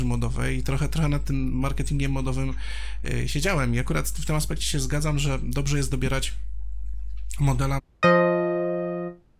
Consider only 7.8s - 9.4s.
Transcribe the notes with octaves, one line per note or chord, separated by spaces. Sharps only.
F3 D#5